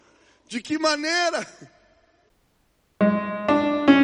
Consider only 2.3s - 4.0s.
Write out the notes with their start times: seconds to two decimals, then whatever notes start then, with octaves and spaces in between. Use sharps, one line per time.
3.01 G#3
3.48 D4
3.88 C#4